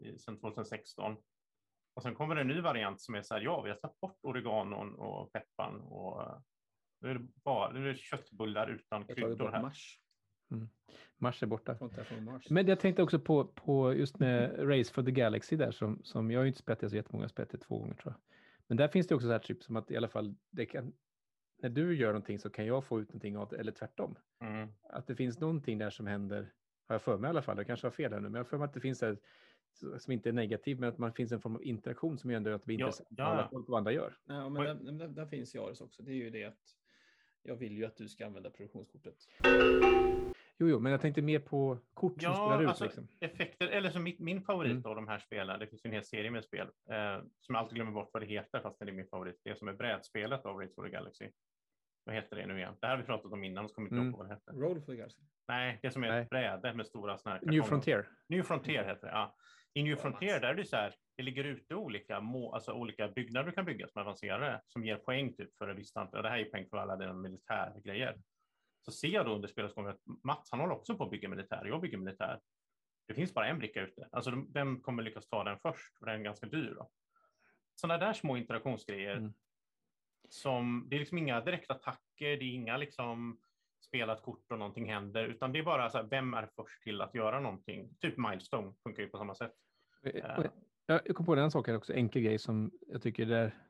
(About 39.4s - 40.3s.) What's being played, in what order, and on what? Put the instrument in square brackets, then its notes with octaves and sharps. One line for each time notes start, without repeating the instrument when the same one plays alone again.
[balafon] C4 F#4 A#4 B4 C#5
F#4 A4
F4 F#4 G5